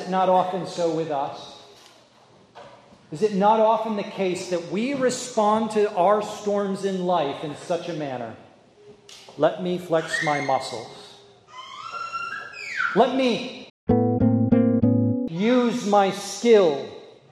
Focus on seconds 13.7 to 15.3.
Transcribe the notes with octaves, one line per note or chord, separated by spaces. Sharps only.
A2 A3 B3
A2 A#3 C4
A2 A#3 C4
A2 B3 C#4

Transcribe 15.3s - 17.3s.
use my skill.